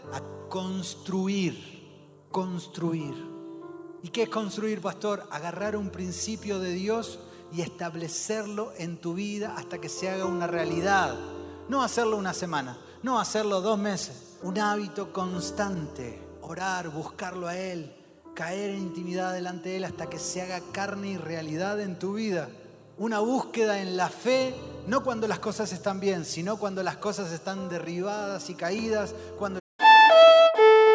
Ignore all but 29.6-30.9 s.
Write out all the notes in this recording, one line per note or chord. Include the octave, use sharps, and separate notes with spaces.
A5
E5
A4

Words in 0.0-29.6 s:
a construir, construir. ¿Y qué es construir, pastor? Agarrar un principio de Dios y establecerlo en tu vida hasta que se haga una realidad. No hacerlo una semana, no hacerlo dos meses, un hábito constante, orar, buscarlo a Él, caer en intimidad delante de Él hasta que se haga carne y realidad en tu vida. Una búsqueda en la fe, no cuando las cosas están bien, sino cuando las cosas están derribadas y caídas, cuando